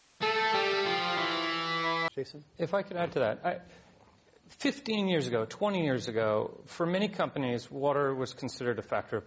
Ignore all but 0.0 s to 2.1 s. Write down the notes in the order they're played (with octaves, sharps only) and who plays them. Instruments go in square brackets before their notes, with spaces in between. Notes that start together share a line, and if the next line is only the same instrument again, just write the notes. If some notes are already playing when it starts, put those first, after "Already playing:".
[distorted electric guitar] A3 [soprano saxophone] A4
[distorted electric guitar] G3 [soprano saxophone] G4
[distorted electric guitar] F3 [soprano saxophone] F4
[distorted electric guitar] E3 [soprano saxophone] E4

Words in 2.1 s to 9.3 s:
Jason? If I could add to that. I, 15 years ago, 20 years ago, for many companies, water was considered a factor of